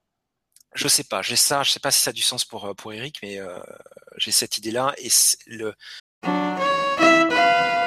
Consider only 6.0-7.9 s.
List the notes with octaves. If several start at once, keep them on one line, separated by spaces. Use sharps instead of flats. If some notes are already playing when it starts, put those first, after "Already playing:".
F#3 D4
C#5
E4 E5
B4 F5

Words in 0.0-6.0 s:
je sais pas, j'ai ça, je sais pas si ça a du sens pour pour Eric, mais euh, j'ai cette idée-là et le